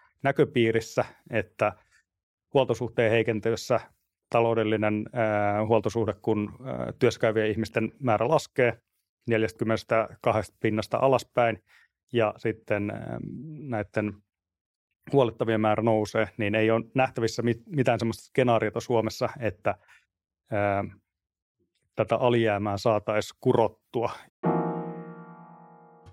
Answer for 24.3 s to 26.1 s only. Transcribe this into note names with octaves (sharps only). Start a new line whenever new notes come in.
E3 F3 A#3 C4 D#4 F#4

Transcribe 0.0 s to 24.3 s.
näköpiirissä, että huoltosuhteen heikentyessä taloudellinen ää, huoltosuhde, kun ää, työssäkäyvien ihmisten määrä laskee 42 pinnasta alaspäin ja sitten ää, näiden huolettavien määrä nousee, niin ei ole nähtävissä mit, mitään sellaista skenaariota Suomessa, että ää, tätä alijäämää saataisiin kurottua,